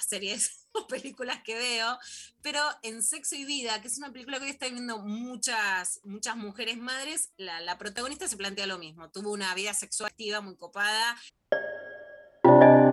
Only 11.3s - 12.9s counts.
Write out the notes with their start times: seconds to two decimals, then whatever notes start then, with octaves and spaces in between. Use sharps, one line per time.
11.52 D5
12.44 C3 D4 F4
12.61 D5 D#5 G#5